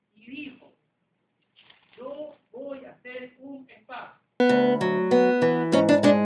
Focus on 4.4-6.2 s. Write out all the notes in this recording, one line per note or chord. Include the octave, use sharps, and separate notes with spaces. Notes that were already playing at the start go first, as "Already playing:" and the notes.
Already playing: B3
D2
F#3
B3
E3
G#2 C#4
D4
G#3 D4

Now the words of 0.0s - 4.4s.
y dijo, yo voy a hacer un spa.